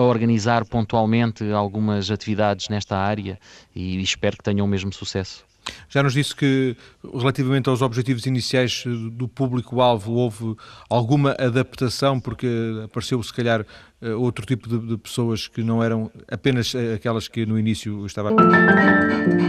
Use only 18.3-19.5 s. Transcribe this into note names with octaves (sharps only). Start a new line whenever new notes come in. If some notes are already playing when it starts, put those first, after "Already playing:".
Already playing: A3
F3 E6
A3 A6
G3 G6
A#6
D4
A6
A3
D4
F3